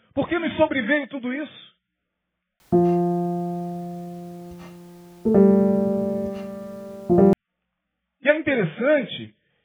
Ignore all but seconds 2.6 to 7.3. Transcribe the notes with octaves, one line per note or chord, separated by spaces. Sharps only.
F3
A3
G3
F3
G3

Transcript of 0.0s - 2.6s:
por que nos sobreveio tudo isso?